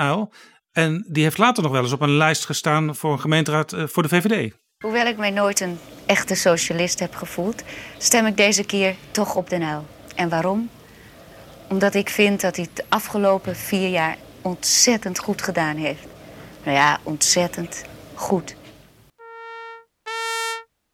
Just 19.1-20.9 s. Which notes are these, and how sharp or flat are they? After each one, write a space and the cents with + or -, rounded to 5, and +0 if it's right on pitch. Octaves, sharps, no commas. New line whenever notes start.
A#4 -30
A#4 -45